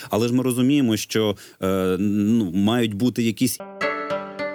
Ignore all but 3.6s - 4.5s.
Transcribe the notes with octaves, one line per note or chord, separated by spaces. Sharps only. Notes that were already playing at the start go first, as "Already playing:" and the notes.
Already playing: G3
D4 A4 C#5 E5
G3
D4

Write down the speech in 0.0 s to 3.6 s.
Але ж ми розуміємо, що е, ну, мають бути якісь